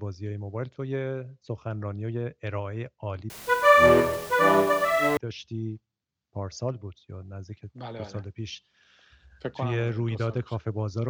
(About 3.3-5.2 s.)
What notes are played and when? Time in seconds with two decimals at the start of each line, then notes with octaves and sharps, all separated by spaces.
3.48 B4
3.63 D5
3.78 E2 B2
4.31 B4
4.39 G2 E3 D5
4.69 D5
4.79 D5
4.84 E5
5.00 D3